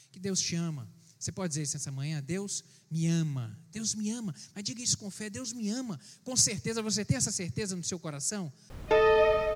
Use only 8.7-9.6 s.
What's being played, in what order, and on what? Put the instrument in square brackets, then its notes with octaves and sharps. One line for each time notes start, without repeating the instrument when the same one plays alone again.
[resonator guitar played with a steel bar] A4 [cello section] D#5